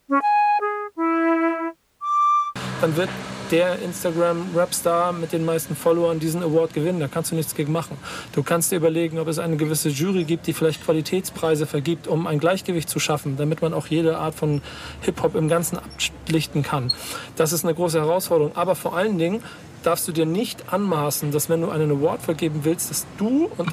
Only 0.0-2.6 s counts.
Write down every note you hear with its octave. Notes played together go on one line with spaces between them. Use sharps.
C#4
G#5
G#4
E4
D6